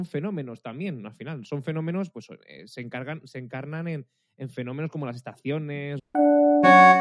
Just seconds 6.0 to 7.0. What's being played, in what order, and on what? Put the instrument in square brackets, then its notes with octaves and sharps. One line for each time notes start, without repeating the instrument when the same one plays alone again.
[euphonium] D4 [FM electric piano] F#5
[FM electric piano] F#3 C#4 [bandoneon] F#4 C#5 F#5